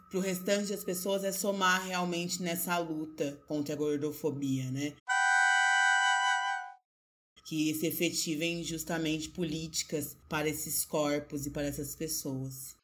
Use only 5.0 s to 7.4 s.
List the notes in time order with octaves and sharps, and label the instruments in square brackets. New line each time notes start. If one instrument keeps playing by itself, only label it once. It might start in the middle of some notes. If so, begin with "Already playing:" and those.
[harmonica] F#5 G5 B5